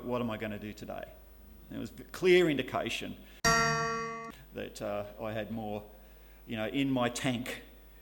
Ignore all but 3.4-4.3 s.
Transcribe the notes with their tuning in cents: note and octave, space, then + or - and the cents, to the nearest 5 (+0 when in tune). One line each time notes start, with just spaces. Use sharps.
A#3 -40 A#5 +0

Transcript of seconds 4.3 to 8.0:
that uh, I had more, you know, in my tank.